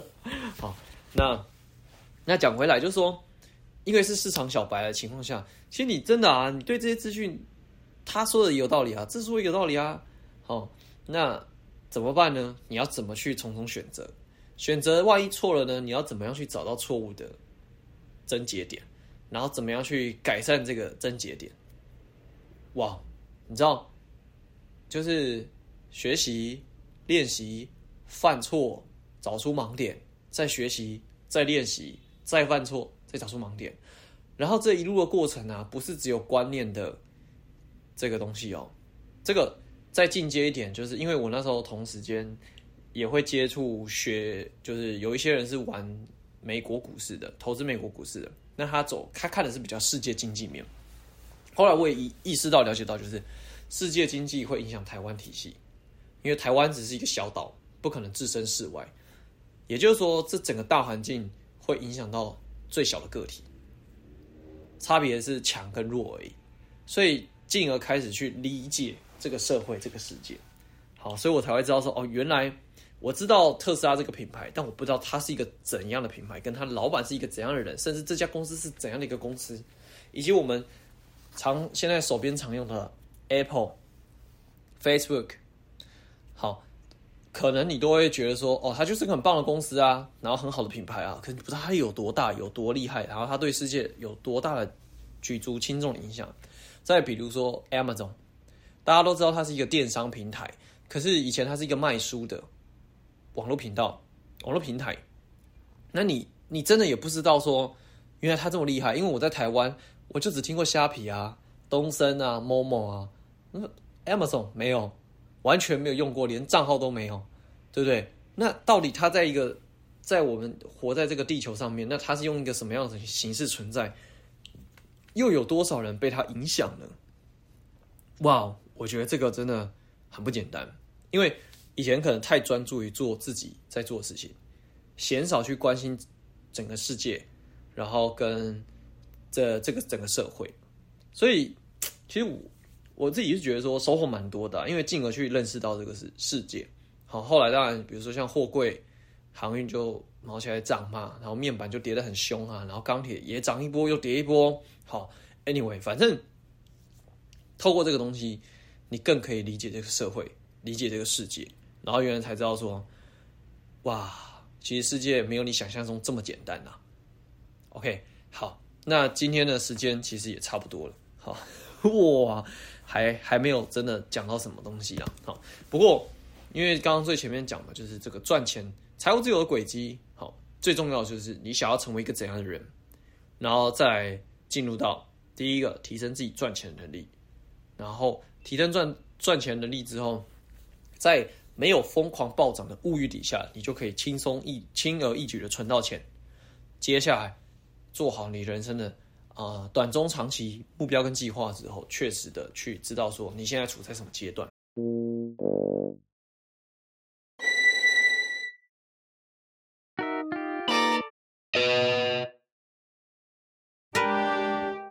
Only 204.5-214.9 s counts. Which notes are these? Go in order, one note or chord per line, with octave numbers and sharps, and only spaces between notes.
A#2
G1
B6
D#4 F#4 A#4 E5
F4 G4
A#3 D#4 A4 B4 D5 A#5 B5
B4 D#5
G#3 D4 G4 A#4 B4